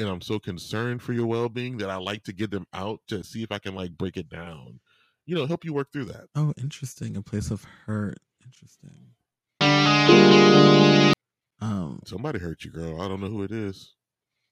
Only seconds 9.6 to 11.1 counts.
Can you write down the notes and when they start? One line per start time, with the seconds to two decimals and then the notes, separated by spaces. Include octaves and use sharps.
9.61 D3 G3
9.85 G#3
10.08 G3 G#3 A#3 F4 G#4
10.31 G#3
10.53 D3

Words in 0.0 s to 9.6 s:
And I'm so concerned for your well being that I like to get them out to see if I can like break it down, you know, help you work through that. oh, interesting. A place of hurt. Interesting.